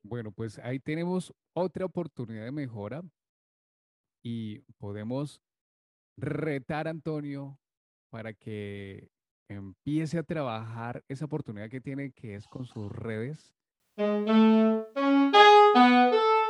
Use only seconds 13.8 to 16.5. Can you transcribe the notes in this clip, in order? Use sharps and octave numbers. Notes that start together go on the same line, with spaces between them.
G#3
A3
C#4
G#4
B3
A4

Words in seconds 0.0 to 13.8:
Bueno, pues ahí tenemos otra oportunidad de mejora y podemos retar a Antonio para que empiece a trabajar esa oportunidad que tiene, que es con sus redes,